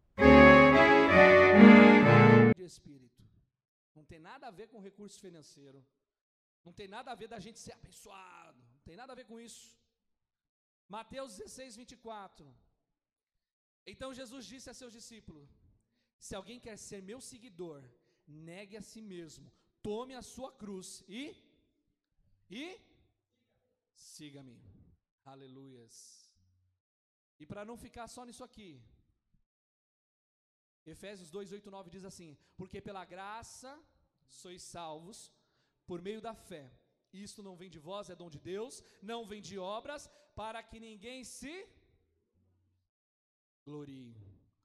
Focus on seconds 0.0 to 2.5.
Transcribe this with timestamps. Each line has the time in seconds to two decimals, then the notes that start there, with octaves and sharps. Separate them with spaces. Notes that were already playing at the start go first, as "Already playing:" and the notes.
0.19 D2 C4 G#4 C#5
0.71 C#4 E4 G#4
1.09 F#2 D4 F#4 D5 D#5
1.57 G#3 A#3 D4 G#4
2.05 A#2 D3 G#3 A4